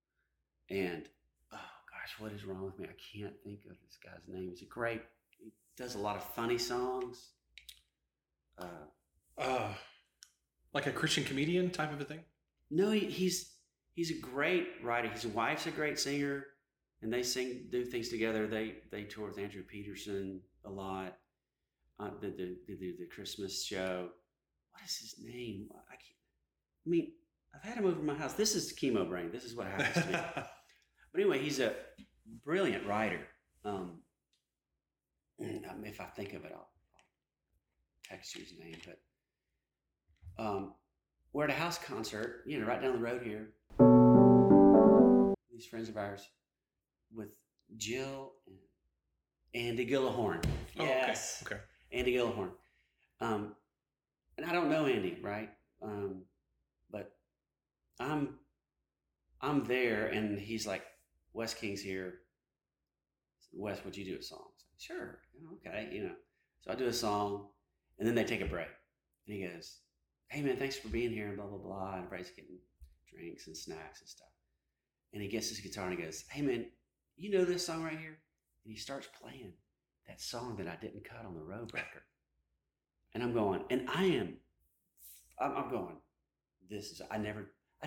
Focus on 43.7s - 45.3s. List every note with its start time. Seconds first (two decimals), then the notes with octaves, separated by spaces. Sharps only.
43.79 B2 A4 C#5
44.15 G3
44.50 G3 B3 D4
44.74 A3 C#4
44.86 G3
44.98 B3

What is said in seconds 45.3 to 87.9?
These friends of ours with Jill and Andy Gullahorn. Oh, Yes, okay. Okay. Andy Gullahorn. Um, and I don't know Andy, right? Um, but I'm I'm there, and he's like, "Wes King's here. Wes, would you do a song?" Said, sure. Okay, you know. So I do a song, and then they take a break, and he goes, "Hey man, thanks for being here," and blah blah blah. And everybody's getting drinks and snacks and stuff. And he gets his guitar and he goes, "Hey man, you know this song right here?" And he starts playing that song that I didn't cut on the road record. And I'm going, and I am, I'm, I'm going, this is, I never, I